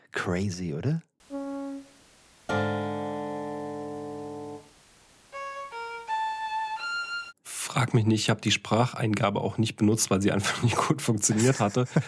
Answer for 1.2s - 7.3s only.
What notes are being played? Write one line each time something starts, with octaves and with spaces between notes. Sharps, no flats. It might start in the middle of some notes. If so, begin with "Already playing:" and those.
C#4
G#2 D3 C5 D5 F5
C#5
A#4
A5
F6